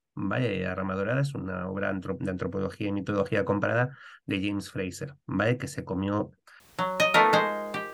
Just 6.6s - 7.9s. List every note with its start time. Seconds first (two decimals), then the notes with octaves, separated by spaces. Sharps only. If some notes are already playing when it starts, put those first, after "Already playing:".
6.79 F#3
7.00 D#5
7.14 A3 B3 D#4 F4 A#4
7.33 G#3 C5
7.74 G4